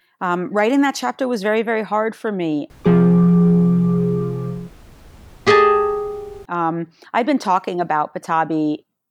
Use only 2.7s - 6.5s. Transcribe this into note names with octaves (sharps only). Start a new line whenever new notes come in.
C3 F3 G#4 D6
G4 G#4 D#5 G#5 A5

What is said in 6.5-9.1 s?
Um, I've been talking about Pattabhi,